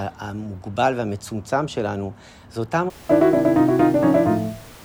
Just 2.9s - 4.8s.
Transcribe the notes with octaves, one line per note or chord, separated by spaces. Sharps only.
D#3 D4 E4
E4 F#4
C3 D4 E4
D4 E4
C3 D#4 F4
E4 F#4
D#3 D#4 F4
D4
F3 C#4 D#4
D4 E4
A2 D#4 F4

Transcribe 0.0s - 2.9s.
המוגבל והמצומצם שלנו, זה אותם